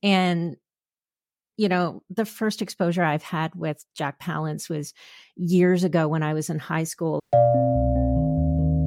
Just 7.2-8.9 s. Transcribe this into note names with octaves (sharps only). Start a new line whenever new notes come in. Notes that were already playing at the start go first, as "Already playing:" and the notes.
B2 D5 F5
C4
C2
C4
D#3
D#2
D#3